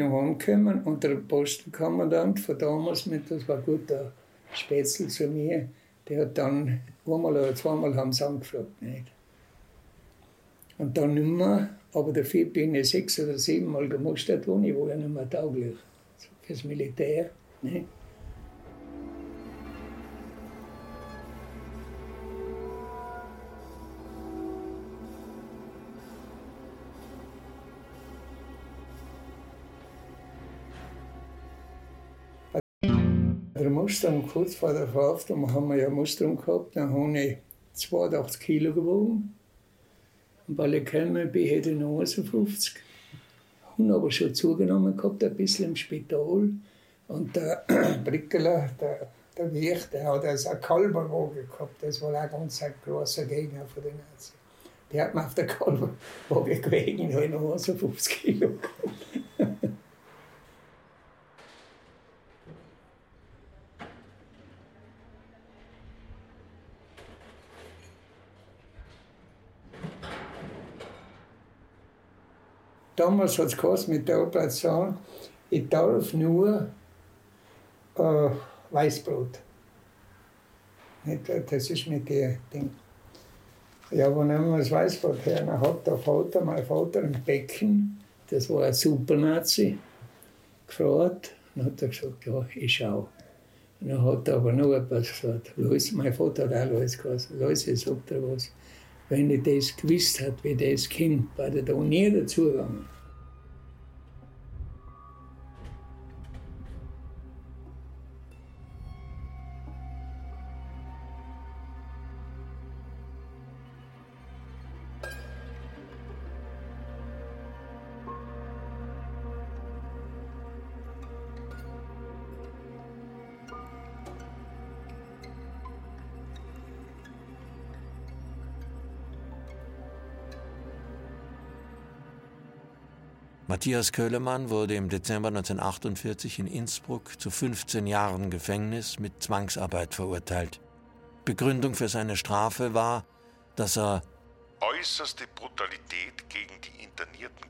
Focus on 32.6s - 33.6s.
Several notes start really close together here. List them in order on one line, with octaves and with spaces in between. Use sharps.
G3 A#2 F2 F3